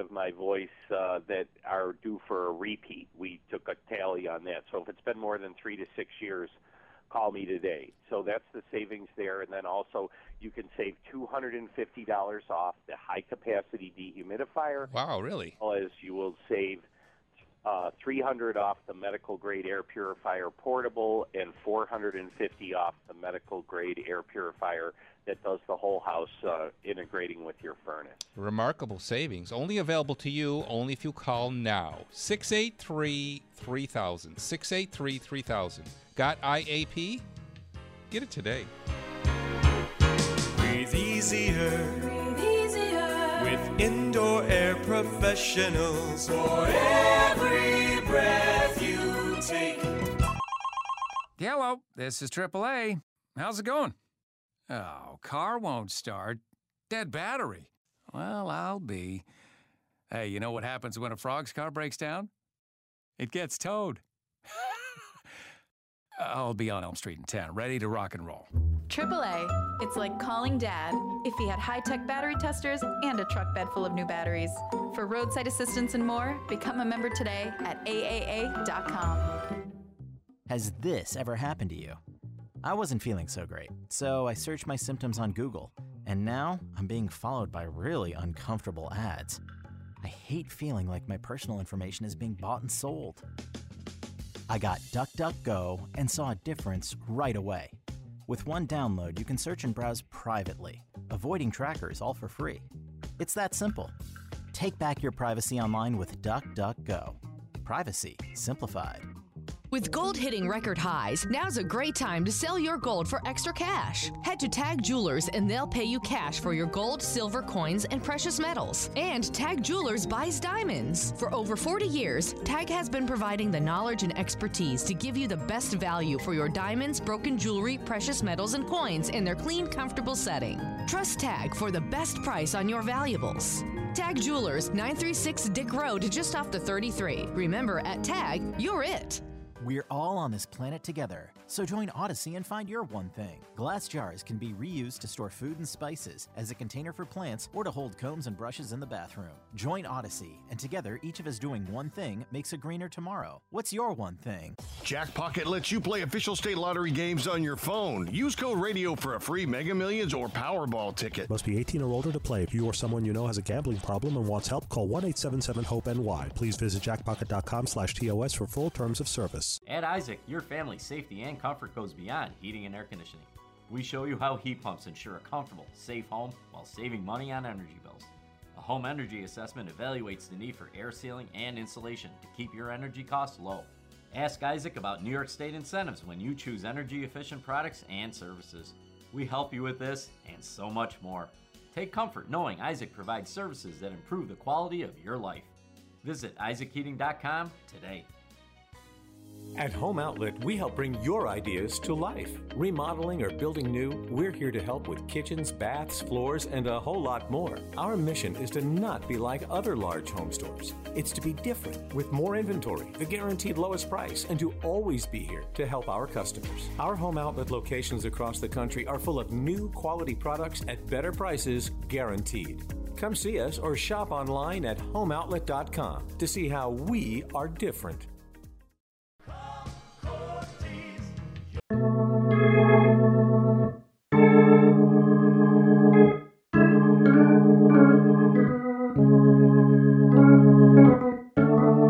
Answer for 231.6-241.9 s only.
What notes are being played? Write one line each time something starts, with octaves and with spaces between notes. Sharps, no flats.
B2 A3
G#4
D3 G#3 A4
G#4
D3 G#3 E4
C#4
D4
D4
C#4
B3
C#3 G#3
B3
C#4
C#4
B3
B3
D3 A3 C#4
B3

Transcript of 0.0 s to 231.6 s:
of my voice uh, that are due for a repeat. We took a tally on that. So if it's been more than three to six years, call me today. So that's the savings there. And then also you can save $250 off the high capacity dehumidifier. Wow, really? As you will save uh, 300 off the medical grade air purifier portable and 450 off the medical grade air purifier that does the whole house uh, integrating with your furnace. Remarkable savings. Only available to you only if you call now. 683 3000. 683 3000. Got IAP? Get it today. Breathe easier. Breathe easier. With indoor air professionals. For every breath you take. Hello, this is AAA. How's it going? Oh, car won't start. Dead battery. Well, I'll be. Hey, you know what happens when a frog's car breaks down? It gets towed. I'll be on Elm Street in 10, ready to rock and roll. AAA. It's like calling dad if he had high tech battery testers and a truck bed full of new batteries. For roadside assistance and more, become a member today at AAA.com. Has this ever happened to you? I wasn't feeling so great, so I searched my symptoms on Google, and now I'm being followed by really uncomfortable ads. I hate feeling like my personal information is being bought and sold. I got DuckDuckGo and saw a difference right away. With one download, you can search and browse privately, avoiding trackers all for free. It's that simple. Take back your privacy online with DuckDuckGo. Privacy simplified. With gold hitting record highs, now's a great time to sell your gold for extra cash. Head to Tag Jewelers and they'll pay you cash for your gold, silver, coins, and precious metals. And Tag Jewelers buys diamonds. For over 40 years, Tag has been providing the knowledge and expertise to give you the best value for your diamonds, broken jewelry, precious metals, and coins in their clean, comfortable setting. Trust Tag for the best price on your valuables. Tag Jewelers, 936 Dick Road, just off the 33. Remember, at Tag, you're it. We're all on this planet together, so join Audacy and find your one thing. Glass jars can be reused to store food and spices, as a container for plants, or to hold combs and brushes in the bathroom. Join Audacy, and together, each of us doing one thing makes a greener tomorrow. What's your one thing? Jackpocket lets you play official state lottery games on your phone. Use code radio for a free Mega Millions or Powerball ticket. Must be 18 or older to play. If you or someone you know has a gambling problem and wants help, call 1-877-HOPE-NY. Please visit jackpocket.com slash TOS for full terms of service. At Isaac, your family's safety and comfort goes beyond heating and air conditioning. We show you how heat pumps ensure a comfortable, safe home while saving money on energy bills. A home energy assessment evaluates the need for air sealing and insulation to keep your energy costs low. Ask Isaac about New York State incentives when you choose energy efficient products and services. We help you with this and so much more. Take comfort knowing Isaac provides services that improve the quality of your life. Visit isaacheating.com today. At Home Outlet, we help bring your ideas to life. Remodeling or building new, we're here to help with kitchens, baths, floors, and a whole lot more. Our mission is to not be like other large home stores. It's to be different with more inventory, the guaranteed lowest price, and to always be here to help our customers. Our Home Outlet locations across the country are full of new quality products at better prices, guaranteed. Come see us or shop online at homeoutlet.com to see how we are different.